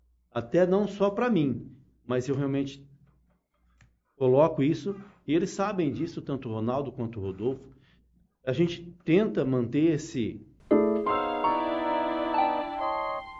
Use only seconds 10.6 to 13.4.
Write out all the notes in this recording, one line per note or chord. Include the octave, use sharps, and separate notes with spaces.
A3 E4 G#4 D5
B3 D#4 C5 C#5 F5 C6 E6
D4 E4 D5 A#5 C#6
G5 A5
C#5 D#5 C6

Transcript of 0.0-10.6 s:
até não só para mim, mas eu realmente coloco isso e eles sabem disso tanto o Ronaldo quanto o Rodolfo. A gente tenta manter esse